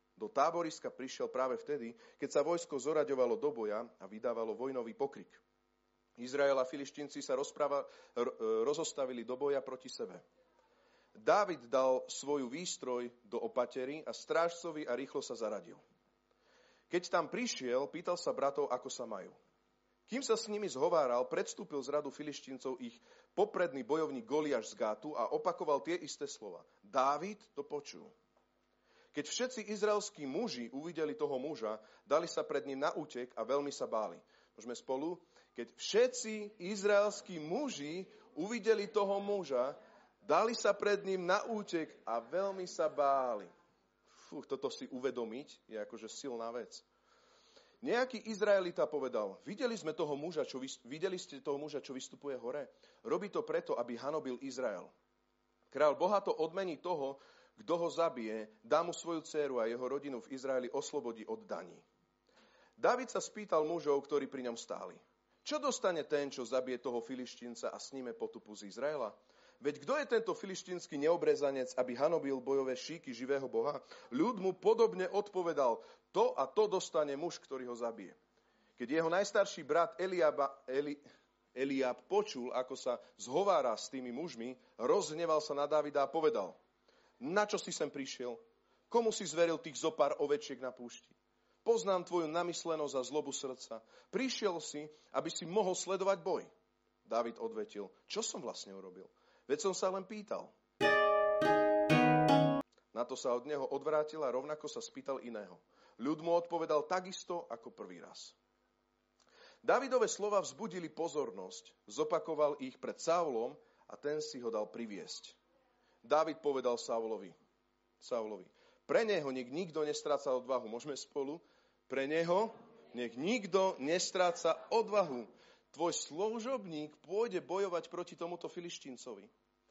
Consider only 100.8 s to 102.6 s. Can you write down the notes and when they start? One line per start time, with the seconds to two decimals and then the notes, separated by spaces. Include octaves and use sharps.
100.81 G#4 D5 D#5
101.41 D#4 G#4
101.90 D#3 B3 B4 C#5
102.28 C#4